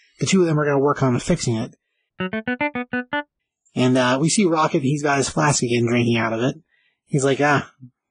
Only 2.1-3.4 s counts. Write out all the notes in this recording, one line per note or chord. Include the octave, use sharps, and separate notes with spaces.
F#3
A3
B3
D4
B3
B3
D4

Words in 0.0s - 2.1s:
the two of them are going to work on fixing it.